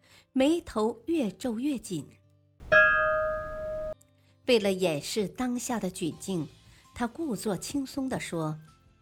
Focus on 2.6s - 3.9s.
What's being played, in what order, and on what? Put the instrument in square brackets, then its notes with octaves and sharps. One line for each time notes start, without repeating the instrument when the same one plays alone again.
[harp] D#5 E6 F6 G6 G#6